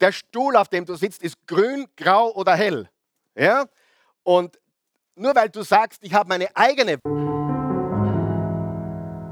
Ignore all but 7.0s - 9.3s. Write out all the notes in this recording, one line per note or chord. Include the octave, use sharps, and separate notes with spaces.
D3
D3
C4
F#3
G#2
E3